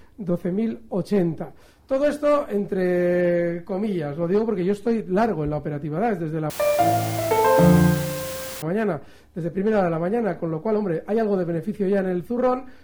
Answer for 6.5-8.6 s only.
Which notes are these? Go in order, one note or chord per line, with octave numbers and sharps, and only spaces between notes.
D5
A2 E3 F5
E5
A4
C5
F2 D3